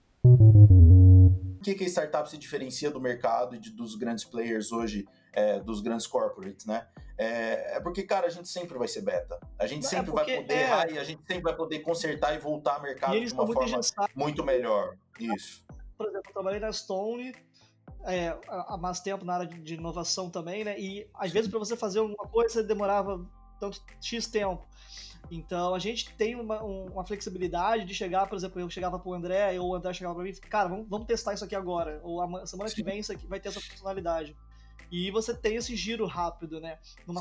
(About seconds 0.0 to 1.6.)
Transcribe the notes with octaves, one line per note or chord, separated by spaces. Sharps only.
B2
A2
G#2
F#2
E2
F#2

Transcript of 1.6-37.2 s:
que, que a startup se diferencia do mercado e de, dos grandes players hoje, é, dos grandes corporates, né? É, é, porque, cara, a gente sempre vai ser beta. A gente é sempre vai poder é. errar e a gente sempre vai poder consertar e voltar ao mercado de uma forma muito melhor. Isso. Por exemplo, eu trabalhei na Stone é, há mais tempo na área de, de inovação também, né? E às vezes para você fazer uma coisa demorava tanto X tempo. Então a gente tem uma, uma, flexibilidade de chegar, por exemplo, eu chegava pro André, ou o André chegava para mim, cara, vamos, vamos, testar isso aqui agora, ou a semana Sim. que vem isso aqui vai ter essa funcionalidade. E você tem esse giro rápido, né? Numa